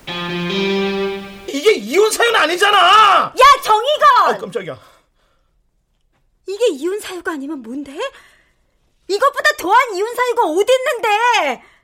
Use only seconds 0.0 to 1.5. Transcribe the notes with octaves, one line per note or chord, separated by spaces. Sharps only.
F3
F3
G3